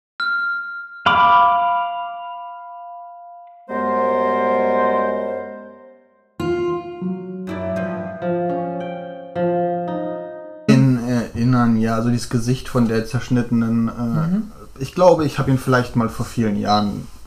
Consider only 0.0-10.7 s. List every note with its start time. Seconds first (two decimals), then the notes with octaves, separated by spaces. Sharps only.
0.20 F6
1.06 F5 B5 D6
3.69 F#2 G3 G#3 B3 A#4 C5
6.40 F4
7.02 F#3
7.47 F#2 E4 D5
7.76 G2 F3
8.22 F3
8.49 C#4
8.80 G5
9.36 F3
9.88 D#4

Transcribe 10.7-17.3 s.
Szenen erinnern. Ja, so dieses Gesicht von der zerschnittenen. Äh, mhm. Ich glaube, ich habe ihn vielleicht mal vor vielen Jahren